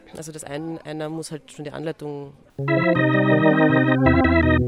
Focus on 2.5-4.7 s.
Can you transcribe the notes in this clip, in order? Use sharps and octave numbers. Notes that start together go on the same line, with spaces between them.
C#3
E4 E5
F3
C3 D#4 D#5
G3
D#3
C4
C3
C4
E2 E4 E5
E2 E4 E5
B2 D#4 D#5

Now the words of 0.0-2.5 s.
Also das ein, einer muss halt schon die Anleitung